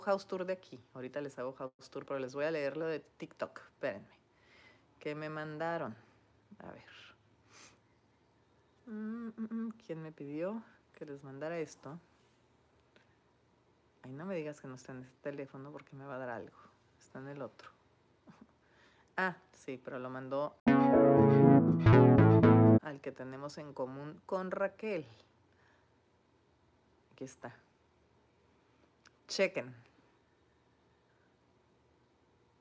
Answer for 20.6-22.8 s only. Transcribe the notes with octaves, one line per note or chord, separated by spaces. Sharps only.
C#3 B3
E4 A4 C#5
A2
E3 B3
E3
A2
B2 G#3 C#4 G#4
A2 E3
A2 B3 E4 A4